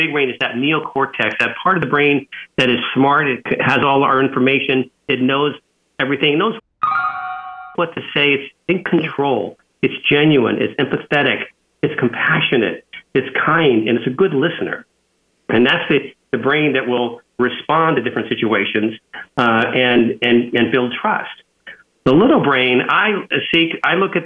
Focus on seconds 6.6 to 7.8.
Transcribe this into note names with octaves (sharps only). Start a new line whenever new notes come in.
F#5 G5 C#6 D#6 F6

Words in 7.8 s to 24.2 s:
what to say. It's in control. It's genuine. It's empathetic. It's compassionate. It's kind. And it's a good listener. and that's the, the brain that will respond to different situations uh, and and and build trust. The little brain, I seek, I look at